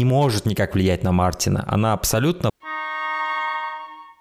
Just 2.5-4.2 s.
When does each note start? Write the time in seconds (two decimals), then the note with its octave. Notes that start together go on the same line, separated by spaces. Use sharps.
2.65 D#4 A#5 C#6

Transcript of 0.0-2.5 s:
может никак влиять на Мартина. Она абсолютно